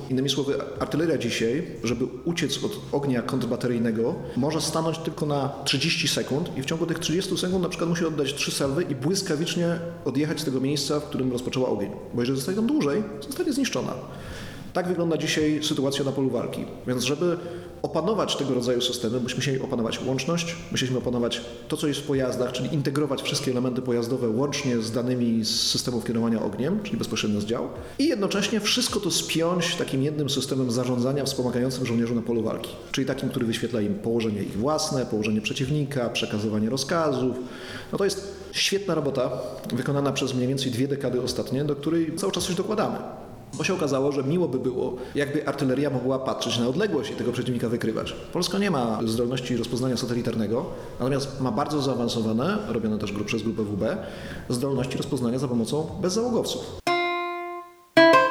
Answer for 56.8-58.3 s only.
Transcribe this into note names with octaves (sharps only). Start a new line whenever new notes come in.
F4
E4
C5